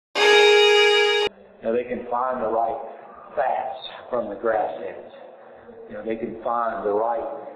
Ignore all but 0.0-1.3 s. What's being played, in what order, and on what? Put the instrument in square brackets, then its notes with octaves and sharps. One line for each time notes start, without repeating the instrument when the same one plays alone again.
[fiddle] G#4 A#4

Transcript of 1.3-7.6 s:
Now, they can find the right fats from the grass heads. You know, they can find the right